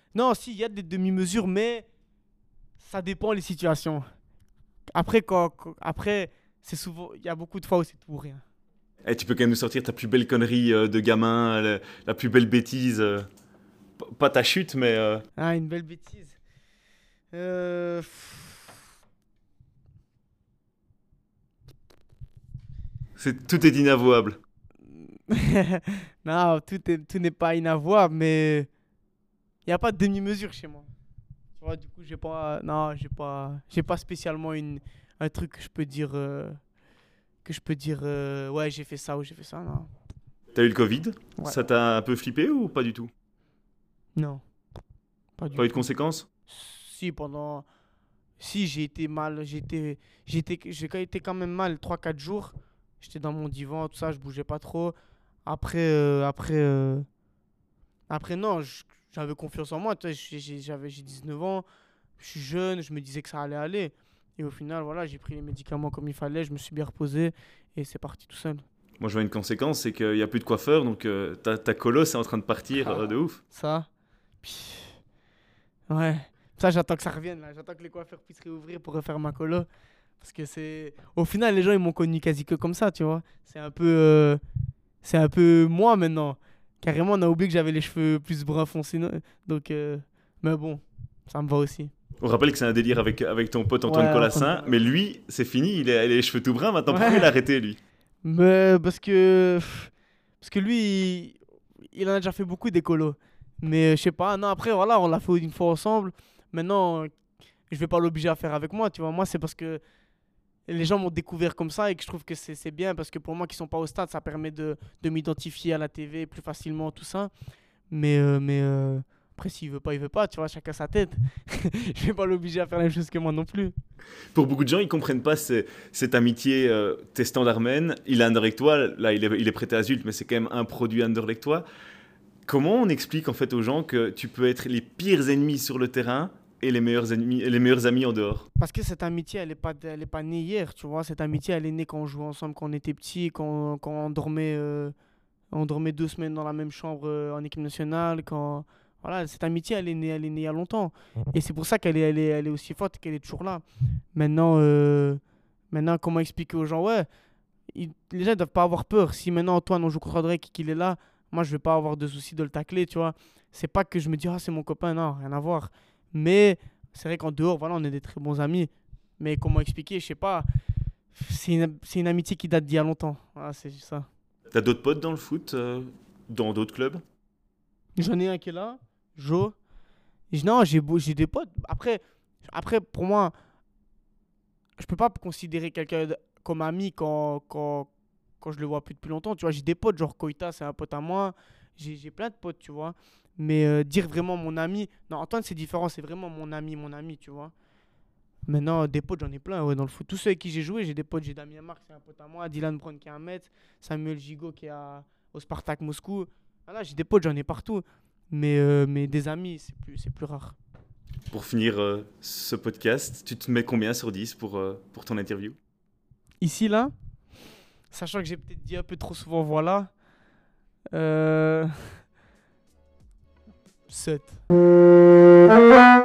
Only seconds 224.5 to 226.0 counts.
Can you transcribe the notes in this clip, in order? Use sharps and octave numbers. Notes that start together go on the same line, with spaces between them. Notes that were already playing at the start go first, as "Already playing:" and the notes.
Already playing: F3
A3
A#3
C4
B3